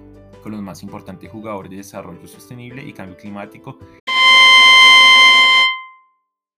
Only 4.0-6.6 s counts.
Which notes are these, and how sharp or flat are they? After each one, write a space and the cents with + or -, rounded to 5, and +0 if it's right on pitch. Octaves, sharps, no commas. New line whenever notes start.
C6 -10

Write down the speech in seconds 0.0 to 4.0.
con los más importantes jugadores de desarrollo sostenible y cambio climático